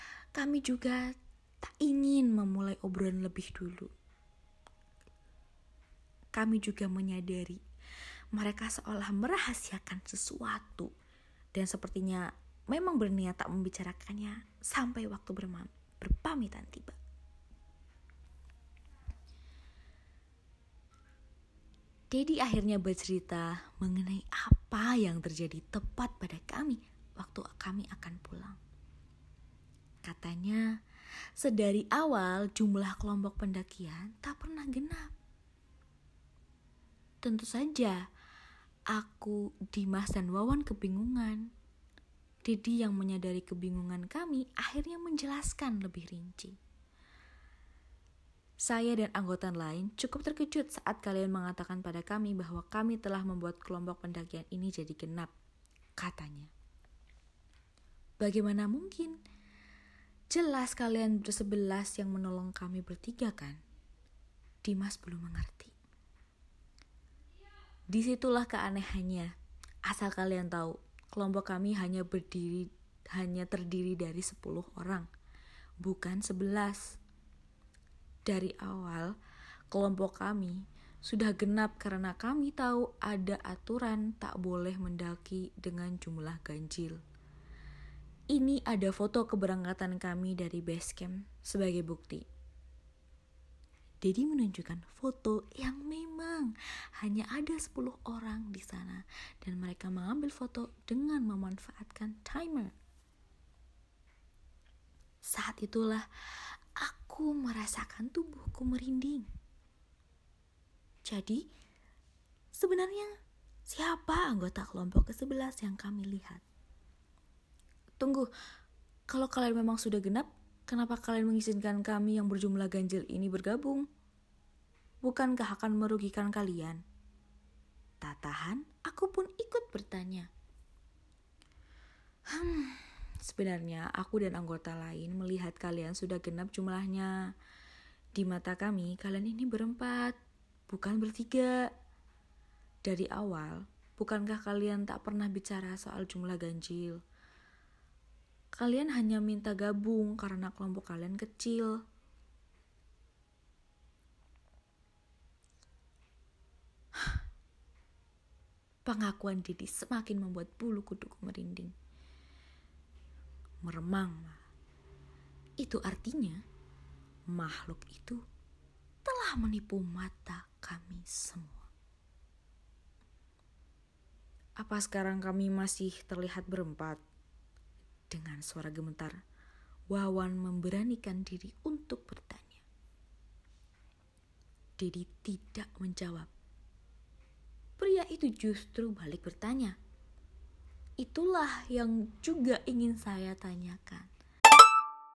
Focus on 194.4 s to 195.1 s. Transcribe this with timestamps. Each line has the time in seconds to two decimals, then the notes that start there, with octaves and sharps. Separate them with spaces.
194.45 A5
194.52 D6
194.59 E6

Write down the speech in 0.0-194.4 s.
kami juga tak ingin memulai obrolan lebih dulu. Kami juga menyadari mereka seolah merahasiakan sesuatu dan sepertinya memang berniat tak membicarakannya sampai waktu berpamitan tiba. Dedi akhirnya bercerita mengenai apa yang terjadi tepat pada kami waktu kami akan pulang. Katanya, sedari awal jumlah kelompok pendakian tak pernah genap. Tentu saja, aku, Dimas, dan Wawan kebingungan. Dedi yang menyadari kebingungan kami akhirnya menjelaskan lebih rinci. Saya dan anggota lain cukup terkejut saat kalian mengatakan pada kami bahwa kami telah membuat kelompok pendakian ini jadi genap, katanya. Bagaimana mungkin? Jelas kalian bersebelas yang menolong kami bertiga kan? Dimas belum mengerti. Di situlah keanehannya. Asal kalian tahu, kelompok kami hanya berdiri hanya terdiri dari 10 orang, bukan 11 dari awal kelompok kami sudah genap karena kami tahu ada aturan tak boleh mendaki dengan jumlah ganjil. Ini ada foto keberangkatan kami dari base camp sebagai bukti. Dedi menunjukkan foto yang memang hanya ada 10 orang di sana dan mereka mengambil foto dengan memanfaatkan timer. Saat itulah aku merasakan tubuhku merinding. Jadi, sebenarnya siapa anggota kelompok ke-11 yang kami lihat? Tunggu, kalau kalian memang sudah genap, Kenapa kalian mengizinkan kami yang berjumlah ganjil ini bergabung? Bukankah akan merugikan kalian? Tak tahan, aku pun ikut bertanya. Hmm, sebenarnya aku dan anggota lain melihat kalian sudah genap jumlahnya. Di mata kami, kalian ini berempat, bukan bertiga. Dari awal, bukankah kalian tak pernah bicara soal jumlah ganjil? Kalian hanya minta gabung karena kelompok kalian kecil. Pengakuan Didi semakin membuat bulu kuduku merinding. Meremang. Itu artinya makhluk itu telah menipu mata kami semua. Apa sekarang kami masih terlihat berempat? Dengan suara gemetar, Wawan memberanikan diri untuk bertanya. Dedi tidak menjawab. Pria itu justru balik bertanya. Itulah yang juga ingin saya tanyakan.